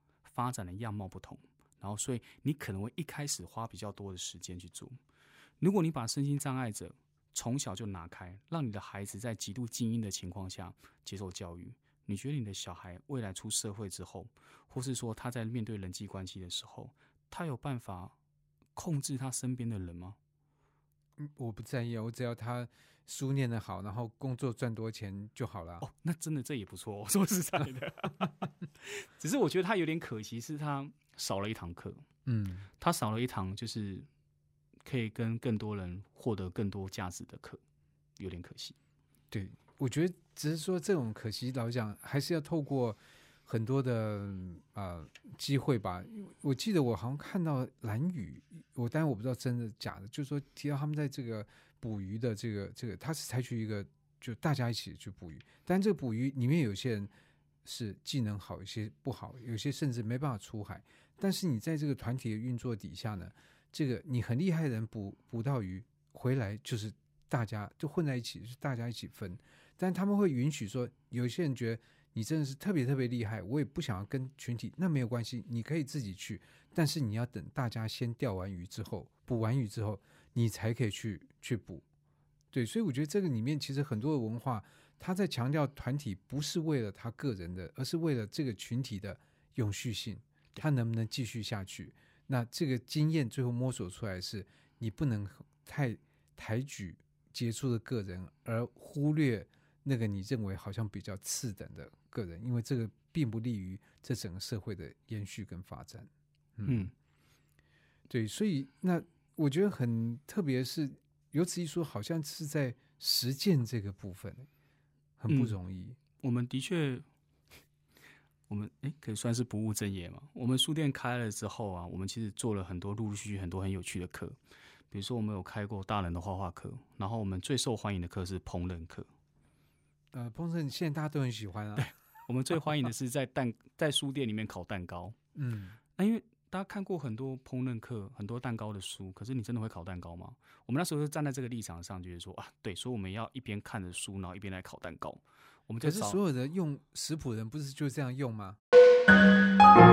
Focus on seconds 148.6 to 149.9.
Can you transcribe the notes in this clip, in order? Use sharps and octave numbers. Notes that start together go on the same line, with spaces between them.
B4
G3 F#6 G#6
G#5 D#6
A#2 F3 A#3